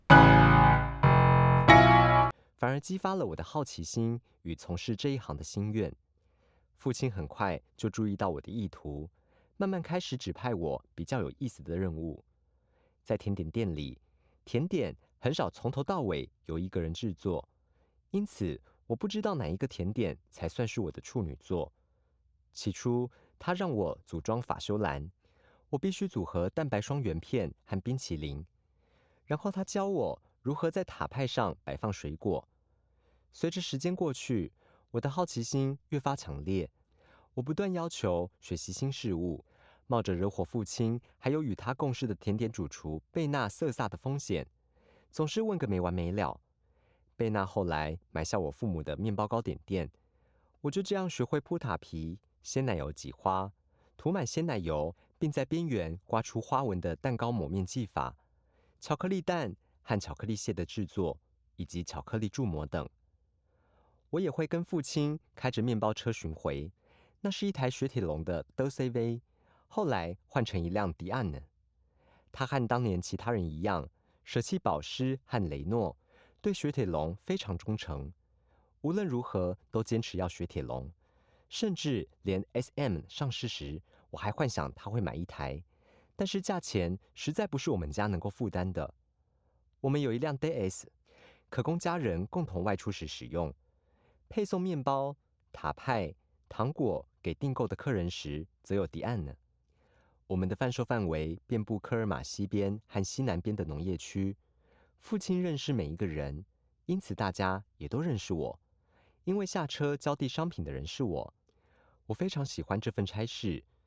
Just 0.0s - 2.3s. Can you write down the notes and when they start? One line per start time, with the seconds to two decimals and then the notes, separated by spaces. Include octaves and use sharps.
0.10 A1 C#3 G#5 F#6
1.03 F1
1.68 B1 E4 F4 G#5 A#6 C#7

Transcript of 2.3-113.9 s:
反而激发了我的好奇心与从事这一行的心愿。父亲很快就注意到我的意图，慢慢开始指派我比较有意思的任务。在甜点店里，甜点很少从头到尾由一个人制作，因此我不知道哪一个甜点才算是我的处女作。起初，他让我组装法修兰。我必须组合蛋白霜原片和冰淇淋，然后他教我如何在塔派上摆放水果。随着时间过去，我的好奇心越发强烈，我不断要求学习新事物，冒着惹火父亲还有与他共事的甜点主厨贝纳瑟萨的风险，总是问个没完没了。贝纳后来买下我父母的面包糕点店，我就这样学会铺塔皮、鲜奶油挤花。涂满鲜奶油，并在边缘刮出花纹的蛋糕抹面技法，巧克力蛋和巧克力屑的制作，以及巧克力铸模等。我也会跟父亲开着面包车巡回，那是一台雪铁龙的德 C V，后来换成一辆迪安呢。他和当年其他人一样，舍弃保湿和雷诺，对雪铁龙非常忠诚，无论如何都坚持要雪铁龙。甚至连 S M 上市时，我还幻想他会买一台，但是价钱实在不是我们家能够负担的。我们有一辆 D S，可供家人共同外出时使用，配送面包、塔派、糖果给订购的客人时，则有迪安呢。我们的贩售范围遍布科尔马西边和西南边的农业区。父亲认识每一个人，因此大家也都认识我，因为下车交递商品的人是我。我非常喜欢这份差事，